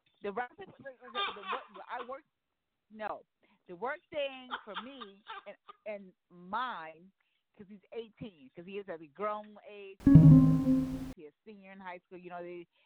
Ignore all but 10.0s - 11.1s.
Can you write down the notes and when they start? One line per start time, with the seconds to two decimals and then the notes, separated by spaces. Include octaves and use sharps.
10.07 C#4
10.15 D#3
10.23 C#4
10.31 C4